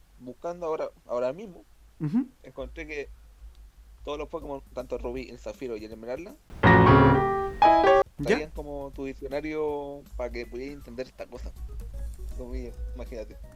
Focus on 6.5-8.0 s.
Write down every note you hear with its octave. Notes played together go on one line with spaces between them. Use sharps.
A1 F2 F#4 A#6
D1 C#3 C4 C#6
G4
E4 D#5 G#5
G4 C#5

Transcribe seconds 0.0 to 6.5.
buscando ahora, ahora mismo, encontré que todos los Pokémon, tanto Rubí, el Zafiro y el Esmeralda,